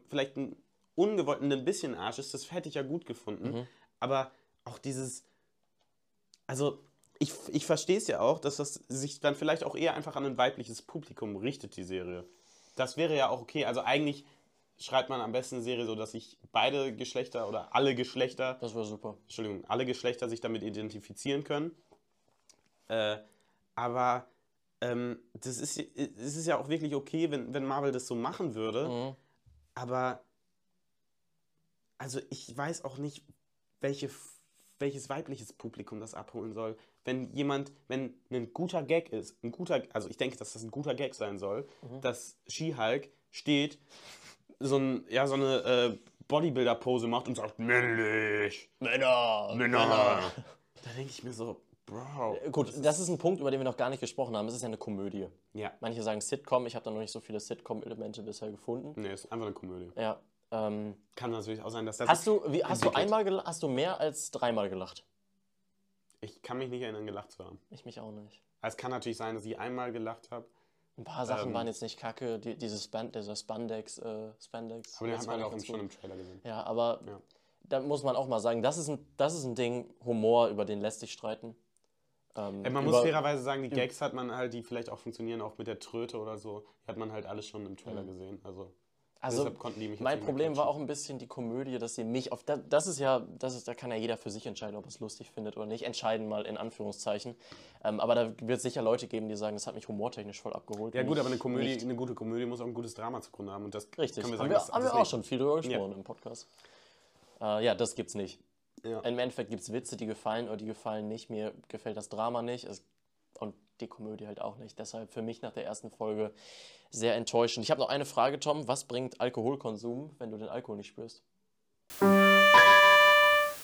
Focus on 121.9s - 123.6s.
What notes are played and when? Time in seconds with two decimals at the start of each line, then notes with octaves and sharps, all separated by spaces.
122.02 G3 D5
122.54 B5 G#6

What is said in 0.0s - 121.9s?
vielleicht ein ungewollten ein bisschen Arsch ist, das hätte ich ja gut gefunden. Mhm. Aber auch dieses, also ich, ich verstehe es ja auch, dass das sich dann vielleicht auch eher einfach an ein weibliches Publikum richtet, die Serie. Das wäre ja auch okay. Also eigentlich schreibt man am besten eine Serie so, dass sich beide Geschlechter oder alle Geschlechter, Das war super. Entschuldigung, alle Geschlechter sich damit identifizieren können. Äh, aber ähm, das ist, es ist ja auch wirklich okay, wenn, wenn Marvel das so machen würde. Mhm. Aber also ich weiß auch nicht, welche, welches weibliches Publikum das abholen soll. Wenn jemand, wenn ein guter Gag ist, ein guter, also ich denke, dass das ein guter Gag sein soll, Mhm. dass She-Hulk steht, so, ein, ja, so eine äh, Bodybuilder-Pose macht und sagt, männlich, Männer! Männer. Da denke ich mir so, Bro. Gut, das ist ein Punkt, über den wir noch gar nicht gesprochen haben. Es ist ja eine Komödie. Ja. Manche sagen Sitcom, ich habe da noch nicht so viele Sitcom-Elemente bisher gefunden. Nee, ist einfach eine Komödie. Ja. Ähm, Kann natürlich auch sein, dass das. hast du, wie, hast du einmal gel- hast du mehr als dreimal gelacht? Ich kann mich nicht erinnern, gelacht zu haben. Ich mich auch nicht. Es kann natürlich sein, dass ich einmal gelacht habe. Ein paar Sachen Ähm, waren jetzt nicht kacke, die, dieses Span dieser Spandex, äh, Spandex. Aber den hat man auch schon im Trailer gesehen. Ja, aber Ja. da muss man auch mal sagen, das ist ein, das ist ein Ding, Humor, über den lässt sich streiten. Ähm, man muss fairerweise sagen, die Gags hat man halt, die vielleicht auch funktionieren, auch mit der Tröte oder so, die hat man halt alles schon im Mhm. Trailer gesehen. Also, Also Deshalb konnten die mich mein Problem war auch ein bisschen die Komödie, dass sie mich auf da, das ist ja das ist da kann ja jeder für sich entscheiden, ob er es lustig findet oder nicht. Entscheiden mal in Anführungszeichen. Ähm, aber da wird es sicher Leute geben, die sagen, das hat mich humortechnisch voll abgeholt. Ja gut, aber eine Komödie, nicht. eine gute Komödie muss auch ein gutes Drama zugrunde haben und das Richtig. können wir haben sagen. wir, das- haben das wir auch schon viel drüber gesprochen im Podcast. Äh, ja, das gibt's nicht. Ja. Im Endeffekt gibt es Witze, die gefallen oder die gefallen nicht. Mir gefällt das Drama nicht es, und die Komödie halt auch nicht. Deshalb für mich nach der ersten Folge sehr enttäuschend. Ich habe noch eine Frage, Tom. Was bringt Alkoholkonsum, wenn du den Alkohol nicht spürst?